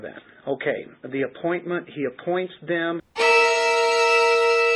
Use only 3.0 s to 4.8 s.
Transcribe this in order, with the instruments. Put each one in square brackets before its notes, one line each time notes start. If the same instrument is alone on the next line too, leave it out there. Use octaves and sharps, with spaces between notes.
[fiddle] A#4 E5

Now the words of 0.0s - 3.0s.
with that. Okay, the appointment, he appoints them